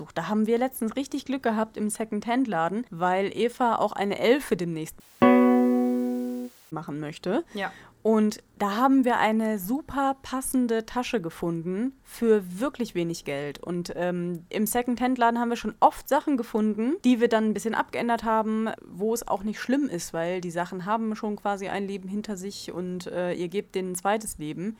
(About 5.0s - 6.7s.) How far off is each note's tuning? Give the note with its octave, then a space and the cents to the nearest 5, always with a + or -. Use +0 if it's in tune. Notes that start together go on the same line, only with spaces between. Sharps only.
B3 +0 F#4 +15 C#5 +20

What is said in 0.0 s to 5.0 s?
sucht. Da haben wir letztens richtig Glück gehabt im Second-Hand-Laden, weil Eva auch eine Elfe demnächst